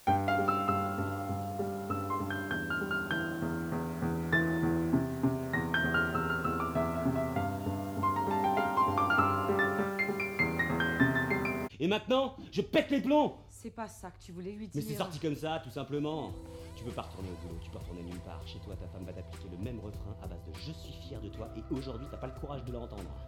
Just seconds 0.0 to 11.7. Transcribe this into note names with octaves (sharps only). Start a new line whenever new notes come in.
G2 G5
F5
G3
E6
G2 E6
G2
G2
G3
G2 E6
C6
G2
G6
E2 G6
F6
G3
F6
E3 G6
E2
E2
E2
E3 A6
E2
C3
C3
E2 A#6
G6
E2
F6
E2 E6
F6
E2 E6
D6
E2 E5
E5
C3
E5
G2 F5
G2
G2
C6
A#5
G3 A5
G5
G3 F5
C6
G2
D6
F6
G2 E6
G3
A6
G3
C7
G3
D7
E2 C7
A#6
E2
G6
C3 A6
A6
G3 C7
D7